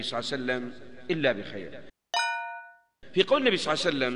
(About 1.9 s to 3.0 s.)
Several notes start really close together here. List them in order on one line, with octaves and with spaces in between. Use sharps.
F5 A#5 F#6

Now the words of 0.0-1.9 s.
صلى الله عليه وسلم إلا بخير.